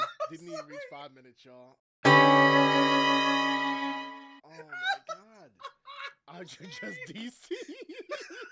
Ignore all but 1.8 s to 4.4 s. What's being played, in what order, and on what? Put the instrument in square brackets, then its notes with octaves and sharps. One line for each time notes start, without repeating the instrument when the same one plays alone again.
[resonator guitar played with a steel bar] D3 G4 B4 [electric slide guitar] C#4 [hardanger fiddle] D#5 B5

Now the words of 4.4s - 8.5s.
Oh my god. I just DC.